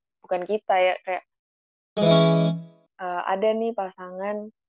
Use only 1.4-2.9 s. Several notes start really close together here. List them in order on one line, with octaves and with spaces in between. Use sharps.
G#3 E3 E4 C#4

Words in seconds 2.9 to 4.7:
uh, ada nih pasangan